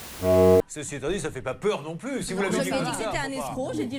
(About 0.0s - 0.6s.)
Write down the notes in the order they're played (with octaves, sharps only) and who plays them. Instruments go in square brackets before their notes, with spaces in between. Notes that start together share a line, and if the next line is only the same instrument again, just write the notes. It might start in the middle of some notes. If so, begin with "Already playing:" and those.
[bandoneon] F#2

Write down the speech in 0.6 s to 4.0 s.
Ceci étant dit, ça fait pas peur non plus. Si vous Je l'avez lui ai dit dit que ça, c'était un escroc, j'ai dit